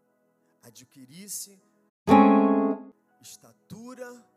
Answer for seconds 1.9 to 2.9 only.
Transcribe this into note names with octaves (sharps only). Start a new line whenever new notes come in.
G#3 A3 C4 C#4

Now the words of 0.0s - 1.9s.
adquirisse